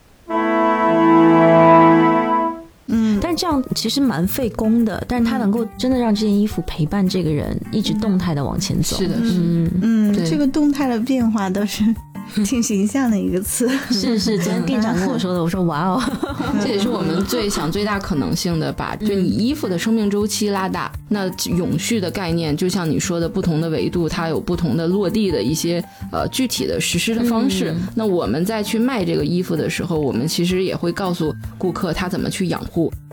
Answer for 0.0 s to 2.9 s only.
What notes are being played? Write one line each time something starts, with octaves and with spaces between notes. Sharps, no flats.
A3 B3 E4
E3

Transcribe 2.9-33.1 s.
嗯，但是这样其实蛮费工的，但是他能够真的让这件衣服陪伴这个人一直动态的往前走。是的，嗯，嗯，对这个动态的变化倒是挺形象的一个词。是是，昨天店长跟我说的，我说哇哦，这也是我们最想最大可能性的，把就你衣服的生命周期拉大。那永续的概念，就像你说的，不同的维度，它有不同的落地的一些呃具体的实施的方式。那我们在去卖这个衣服的时候，我们其实也会告诉顾客他怎么去养护。